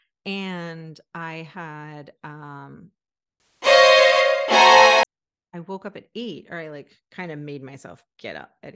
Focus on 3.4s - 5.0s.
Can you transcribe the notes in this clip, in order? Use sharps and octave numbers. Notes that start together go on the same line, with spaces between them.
C5 C#5 D#5 F5
A3 F#4 C5 G#5 A#5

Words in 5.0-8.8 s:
I woke up at eight, or I like kind of made myself get up at